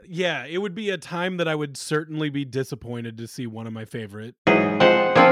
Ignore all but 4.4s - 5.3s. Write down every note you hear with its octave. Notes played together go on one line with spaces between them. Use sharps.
G#2 E3 F#3 G#4
F3 G#3 C4 C5 F#5
F3 A#3 C4 D4 F4 G#5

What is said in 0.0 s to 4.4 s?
yeah, it would be a time that I would certainly be disappointed to see one of my favorite